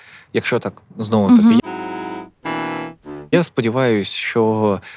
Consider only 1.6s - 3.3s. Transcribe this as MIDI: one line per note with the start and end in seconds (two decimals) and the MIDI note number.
1.63 2.22 44
1.63 2.22 54
1.63 2.22 60
1.63 2.22 63
1.63 2.22 64
2.44 2.87 47
2.44 2.87 52
2.44 2.87 58
2.44 2.87 60
2.44 2.87 62
3.05 3.21 38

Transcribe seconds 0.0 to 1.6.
Якщо так знову таки, Мгм.